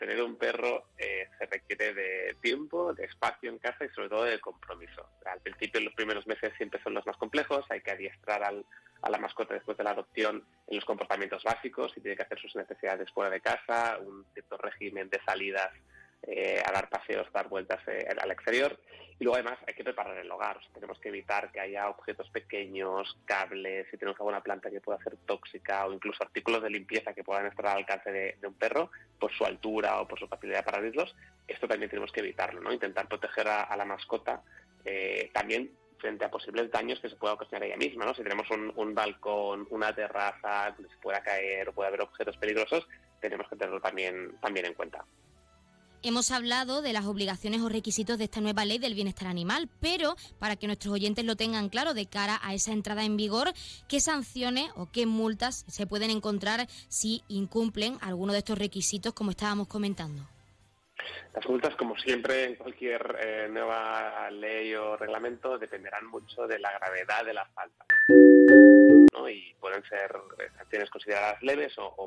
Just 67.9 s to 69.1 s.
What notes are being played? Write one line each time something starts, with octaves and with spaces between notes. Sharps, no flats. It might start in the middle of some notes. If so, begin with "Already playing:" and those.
Already playing: A6
D4 F#4 B4
D4 G4 C5 A6
D4 F4 A4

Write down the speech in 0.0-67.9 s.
tener un perro eh, se requiere de tiempo, de espacio en casa y sobre todo de compromiso. Al principio, los primeros meses siempre son los más complejos, hay que adiestrar a la mascota después de la adopción en los comportamientos básicos y tiene que hacer sus necesidades fuera de casa, un cierto régimen de salidas eh, a dar paseos, dar vueltas eh, al exterior. Y luego además hay que preparar el hogar. tenemos que evitar que haya objetos pequeños, cables, si tenemos alguna planta que pueda ser tóxica o incluso artículos de limpieza que puedan estar al alcance de, un perro por su altura o por su facilidad para abrirlos. Esto también tenemos que evitarlo, ¿no? Intentar proteger a, la mascota eh, también frente a posibles daños que se pueda ocasionar ella misma, ¿no? Si tenemos un, un balcón, una terraza donde se pueda caer o puede haber objetos peligrosos, tenemos que tenerlo también, también en cuenta. Hemos hablado de las obligaciones o requisitos de esta nueva ley del bienestar animal, pero para que nuestros oyentes lo tengan claro de cara a esa entrada en vigor, ¿qué sanciones o qué multas se pueden encontrar si incumplen alguno de estos requisitos como estábamos comentando? Las multas, como siempre en cualquier eh, nueva ley o reglamento, dependerán mucho de la gravedad de la falta,